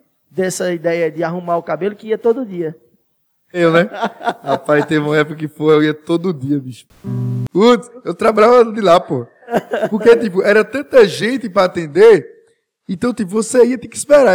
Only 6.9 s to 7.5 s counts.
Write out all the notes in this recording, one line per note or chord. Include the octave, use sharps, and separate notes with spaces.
B2 G3